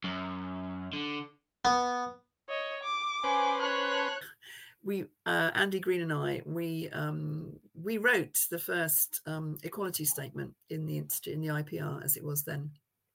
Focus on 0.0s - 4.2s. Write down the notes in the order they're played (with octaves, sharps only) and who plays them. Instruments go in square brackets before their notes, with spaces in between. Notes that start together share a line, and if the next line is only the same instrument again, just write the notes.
[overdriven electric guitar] F#2
D3
[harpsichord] B3
[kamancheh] C#5 D#5
D6
[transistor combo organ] C#4 B4 C5 [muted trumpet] G#5
[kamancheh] C#5 F#6 [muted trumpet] A5